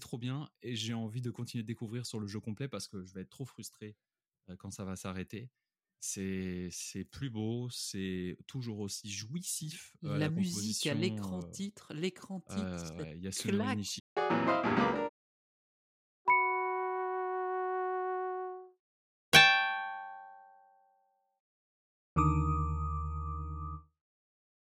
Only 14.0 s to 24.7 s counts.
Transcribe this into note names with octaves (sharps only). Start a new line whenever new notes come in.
F#4 G#4 D5
F2 A#2 E3 F#3
E4 C5 D#5 F5 B5
E2 G2 A#2
C#2 F#3 A#3 B4 D6
D4 A#4
F#4 B5 C#7
C#5 G5 A5
D#2 D3 D#3 D6 D#6